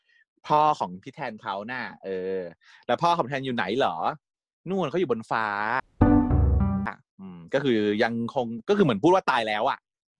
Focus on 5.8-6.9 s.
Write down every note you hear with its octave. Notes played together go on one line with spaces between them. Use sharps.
E1 G2 B3 D4
C#2 F#2 B2
G3